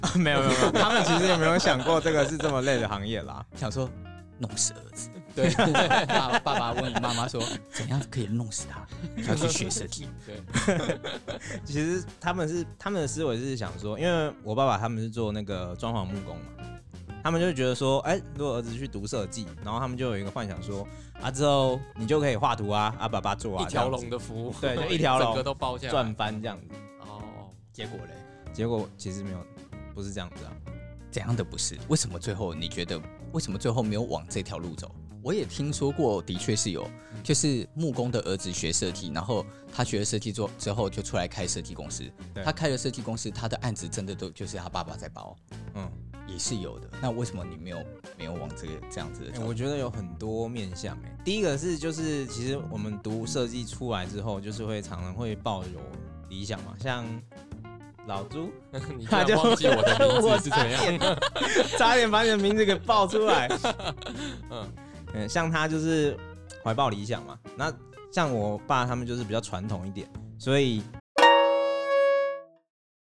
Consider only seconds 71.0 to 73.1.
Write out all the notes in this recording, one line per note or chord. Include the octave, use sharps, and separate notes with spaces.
E3 C#5 A#5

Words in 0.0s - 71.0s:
没有没有没有， 他们其实也没有想过这个是这么累的行业啦。想说弄死儿子，对，爸 爸爸问妈妈说，怎样可以弄死他？要去学设计。对，其实他们是他们的思维是想说，因为我爸爸他们是做那个装潢木工嘛。他们就觉得说，哎、欸，如果儿子去读设计，然后他们就有一个幻想说，啊，之后你就可以画图啊，啊，爸爸做啊，一条龙的服务，对，就 一条龙，整个都包下来，赚翻这样子。哦，结果嘞？结果其实没有，不是这样子啊。怎样的不是？为什么最后你觉得，为什么最后没有往这条路走？我也听说过，的确是有，就是木工的儿子学设计，然后他学了设计做之后就出来开设计公司。他开了设计公司，他的案子真的都就是他爸爸在包。嗯。也是有的，那为什么你没有没有往这个这样子的、欸？我觉得有很多面向哎、欸。第一个是就是，其实我们读设计出来之后，就是会常常会抱有理想嘛，像老朱，你他就忘记我的名字是怎么样，差点把你的名字给报出来。嗯嗯，像他就是怀抱理想嘛，那像我爸他们就是比较传统一点，所以